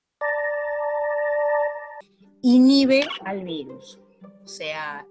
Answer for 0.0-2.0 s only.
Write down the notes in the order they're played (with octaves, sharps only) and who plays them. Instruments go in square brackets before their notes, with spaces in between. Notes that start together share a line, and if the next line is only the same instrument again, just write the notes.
[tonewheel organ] D5 A5 A#5